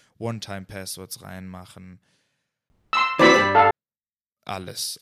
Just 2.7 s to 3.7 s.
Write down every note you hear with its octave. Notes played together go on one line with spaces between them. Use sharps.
C6 E6
E3 C4 F#4 D5 B5 E6
G2 G3
A4 F5